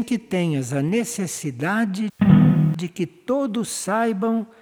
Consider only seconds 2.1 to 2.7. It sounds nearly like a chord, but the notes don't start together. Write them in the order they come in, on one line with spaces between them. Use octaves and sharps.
G#3 G3 D#3 B3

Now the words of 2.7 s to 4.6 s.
de que todos saibam